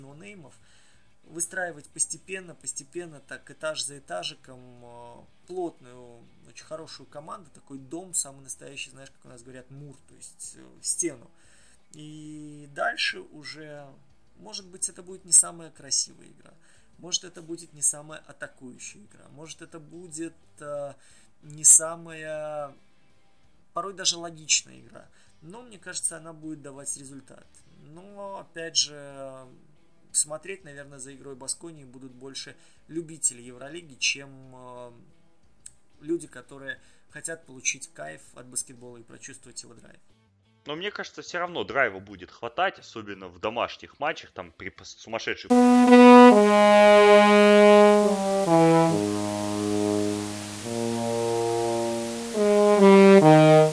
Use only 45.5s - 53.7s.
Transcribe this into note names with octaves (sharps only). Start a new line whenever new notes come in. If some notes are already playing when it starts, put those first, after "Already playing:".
Already playing: B3
B3
G#3
G3
E3
G#2
A#2
G#3
G3
D#3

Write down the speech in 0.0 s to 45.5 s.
ноунеймов, выстраивать постепенно, постепенно, так этаж за этажиком, э, плотную, очень хорошую команду, такой дом, самый настоящий, знаешь, как у нас говорят, мур, то есть э, стену. И дальше уже, может быть, это будет не самая красивая игра, может, это будет не самая атакующая игра, может, это будет э, не самая, порой даже логичная игра, но мне кажется, она будет давать результат. Но, опять же, смотреть, наверное, за игрой Басконии будут больше любители Евролиги, чем э, люди, которые хотят получить кайф от баскетбола и прочувствовать его драйв. Но мне кажется, все равно драйва будет хватать, особенно в домашних матчах, там при сумасшедшей